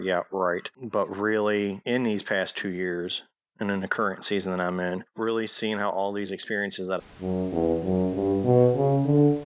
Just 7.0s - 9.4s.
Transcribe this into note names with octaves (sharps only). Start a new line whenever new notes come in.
F#2
E2
F#2
G2
B2
C#3
D3